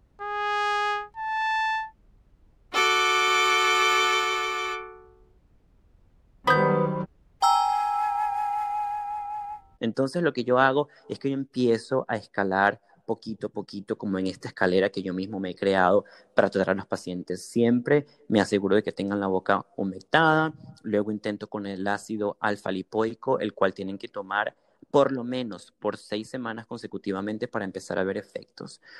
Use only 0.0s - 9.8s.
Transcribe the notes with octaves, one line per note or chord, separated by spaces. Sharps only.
G#4
A5
F#4 A4 D6
D#3 F#3 G3 B3 C5 B5 G6
G5 G#5 A#5 E6